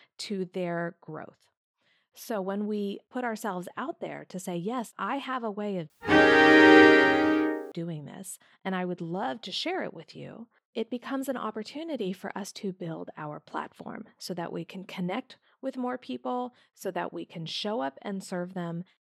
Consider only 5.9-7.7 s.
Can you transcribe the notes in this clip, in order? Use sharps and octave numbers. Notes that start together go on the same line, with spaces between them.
C#4 D#4 G4 G#4 A#4